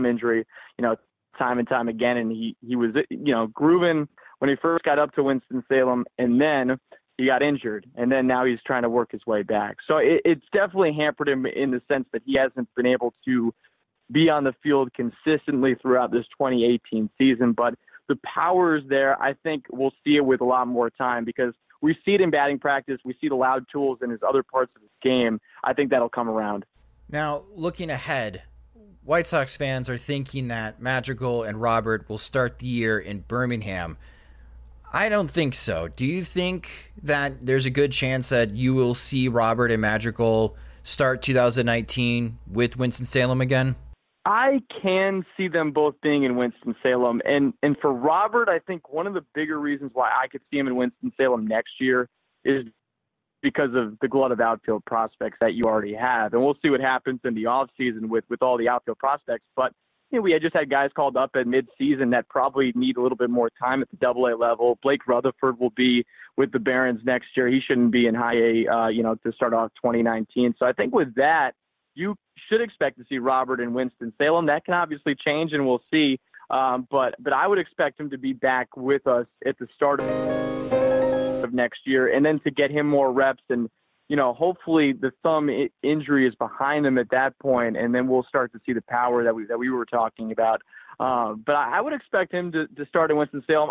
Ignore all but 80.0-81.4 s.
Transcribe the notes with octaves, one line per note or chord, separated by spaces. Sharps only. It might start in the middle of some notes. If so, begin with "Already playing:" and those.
Already playing: C3 D#3 G#3 C4
D#5
C#5
C3 F#3 C4 D#4 C5
C#5
G#5
A#5
G#5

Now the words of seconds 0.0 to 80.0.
injury, you know, time and time again, and he he was you know grooving when he first got up to Winston Salem, and then he got injured, and then now he's trying to work his way back. So it, it's definitely hampered him in the sense that he hasn't been able to be on the field consistently throughout this 2018 season. But the power is there. I think we'll see it with a lot more time because we see it in batting practice. We see the loud tools in his other parts of his game. I think that'll come around. Now, looking ahead, White Sox fans are thinking that Madrigal and Robert will start the year in Birmingham. I don't think so. Do you think that there's a good chance that you will see Robert and Madrigal start 2019 with Winston-Salem again? I can see them both being in Winston-Salem. And, and for Robert, I think one of the bigger reasons why I could see him in Winston-Salem next year is because of the glut of outfield prospects that you already have. And we'll see what happens in the offseason with, with all the outfield prospects. But you know, we had just had guys called up at midseason that probably need a little bit more time at the double A level. Blake Rutherford will be with the Barons next year. He shouldn't be in high A, uh, you know, to start off 2019. So I think with that, you should expect to see Robert and Winston Salem. That can obviously change, and we'll see. Um, but but I would expect him to be back with us at the start